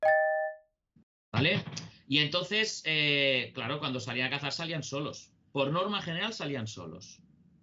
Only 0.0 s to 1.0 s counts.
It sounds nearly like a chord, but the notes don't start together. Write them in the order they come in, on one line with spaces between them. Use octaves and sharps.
D#5 G5 A6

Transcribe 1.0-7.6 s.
¿Vale? Y entonces, eh, claro, cuando salían a cazar salían solos. Por norma general salían solos.